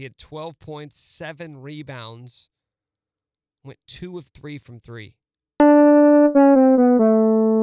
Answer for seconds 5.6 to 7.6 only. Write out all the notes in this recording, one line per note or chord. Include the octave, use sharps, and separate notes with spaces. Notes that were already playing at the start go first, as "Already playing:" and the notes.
Already playing: D4
C#4
C4
B3
A3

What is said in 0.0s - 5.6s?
He had 12 points, seven rebounds, went two of three from three.